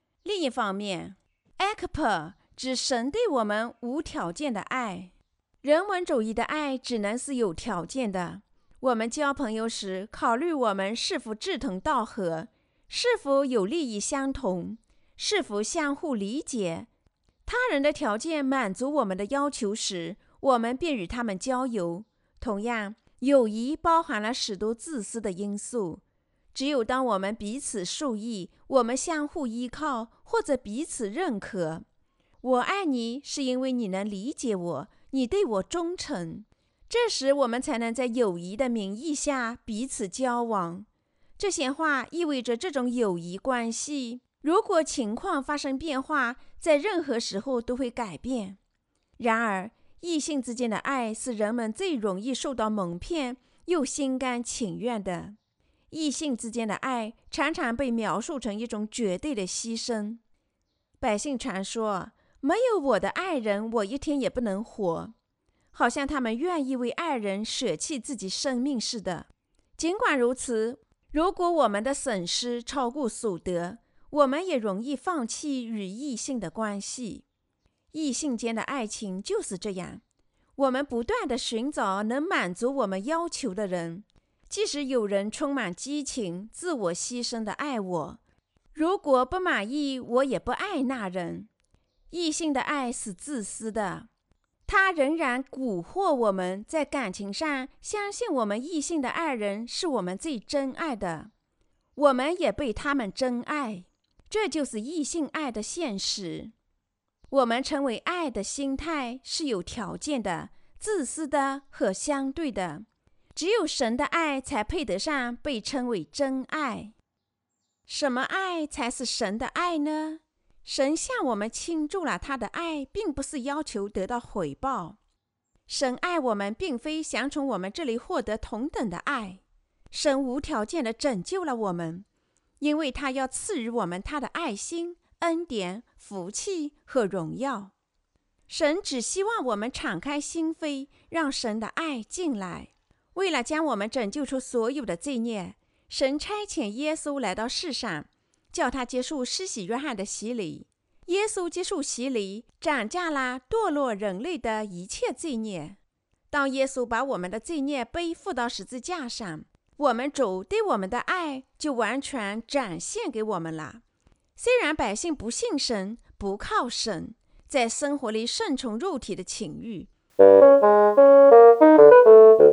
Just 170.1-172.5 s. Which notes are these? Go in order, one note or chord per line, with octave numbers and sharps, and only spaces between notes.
G2
C#4
G#3
C#4
A#3
D#4
D3
B4
A3
D2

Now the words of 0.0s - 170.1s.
另一方面，a k p e 指神对我们无条件的爱。人文主义的爱只能是有条件的。我们交朋友时，考虑我们是否志同道合，是否有利益相同，是否相互理解。他人的条件满足我们的要求时，我们便与他们交友。同样，友谊包含了许多自私的因素。只有当我们彼此受益，我们相互依靠，或者彼此认可，我爱你是因为你能理解我，你对我忠诚，这时我们才能在友谊的名义下彼此交往。这些话意味着这种友谊关系，如果情况发生变化，在任何时候都会改变。然而，异性之间的爱是人们最容易受到蒙骗又心甘情愿的。异性之间的爱常常被描述成一种绝对的牺牲。百姓传说：“没有我的爱人，我一天也不能活。”好像他们愿意为爱人舍弃自己生命似的。尽管如此，如果我们的损失超过所得，我们也容易放弃与异性的关系。异性间的爱情就是这样，我们不断的寻找能满足我们要求的人。即使有人充满激情、自我牺牲的爱我，如果不满意，我也不爱那人。异性的爱是自私的，他仍然蛊惑我们在感情上相信我们异性的爱人是我们最真爱的，我们也被他们真爱。这就是异性爱的现实。我们称为爱的心态是有条件的、自私的和相对的。只有神的爱才配得上被称为真爱。什么爱才是神的爱呢？神向我们倾注了他的爱，并不是要求得到回报。神爱我们，并非想从我们这里获得同等的爱。神无条件的拯救了我们，因为他要赐予我们他的爱心、恩典、福气和荣耀。神只希望我们敞开心扉，让神的爱进来。为了将我们拯救出所有的罪孽，神差遣耶稣来到世上，叫他接受施洗约翰的洗礼。耶稣接受洗礼，斩下了堕落人类的一切罪孽。当耶稣把我们的罪孽背负到十字架上，我们主对我们的爱就完全展现给我们了。虽然百姓不信神，不靠神，在生活里顺从肉体的情欲，